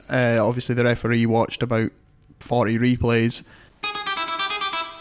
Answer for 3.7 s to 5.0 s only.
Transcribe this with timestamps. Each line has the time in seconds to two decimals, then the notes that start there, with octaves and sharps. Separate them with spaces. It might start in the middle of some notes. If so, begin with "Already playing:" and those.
3.84 G#4
3.95 G#4
4.07 G4
4.17 E4
4.28 E4
4.39 G4
4.50 G#4
4.61 G4
4.73 E4